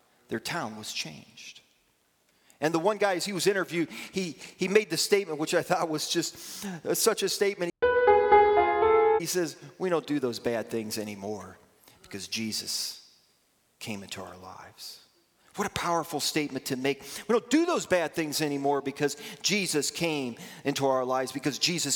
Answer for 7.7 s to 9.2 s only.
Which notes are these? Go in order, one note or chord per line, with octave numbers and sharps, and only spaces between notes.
B4
G#4
G#4
F4
A4